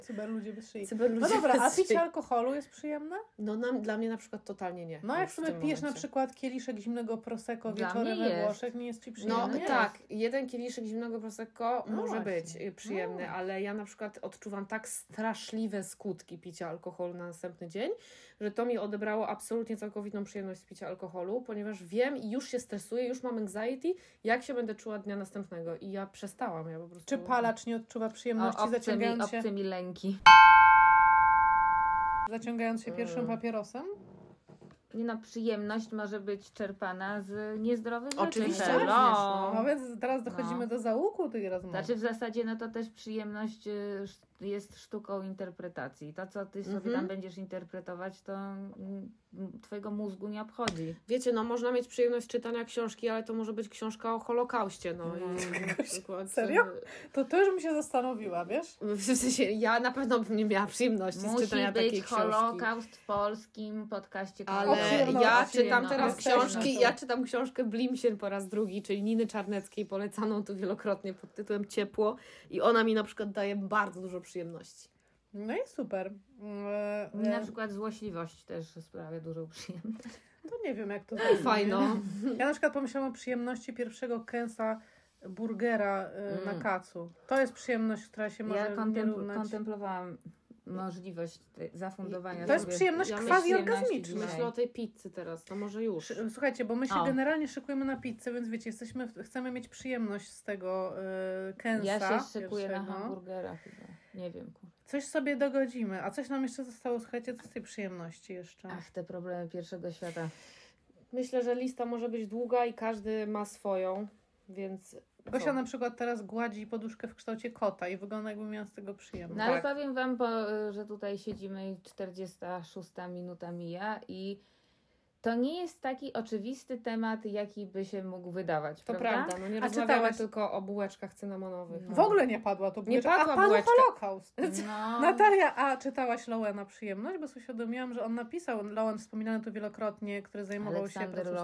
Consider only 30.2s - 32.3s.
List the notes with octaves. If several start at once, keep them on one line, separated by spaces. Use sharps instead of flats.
A5 C6 F6 G6 C#7